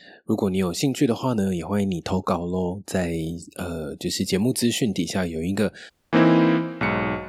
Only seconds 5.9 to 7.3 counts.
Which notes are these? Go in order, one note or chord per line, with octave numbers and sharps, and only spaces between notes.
E3 A#3 C4 D#4 E4
B1 G#2 C#7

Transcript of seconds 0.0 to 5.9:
如果你有兴趣的话呢，也欢迎你投稿喽。在呃就是节目资讯底下有一个